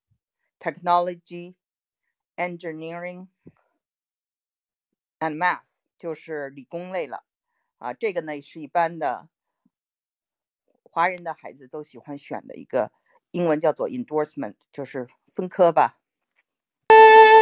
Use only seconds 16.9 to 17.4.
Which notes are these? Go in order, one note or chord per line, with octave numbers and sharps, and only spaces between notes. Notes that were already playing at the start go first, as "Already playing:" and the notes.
Already playing: A4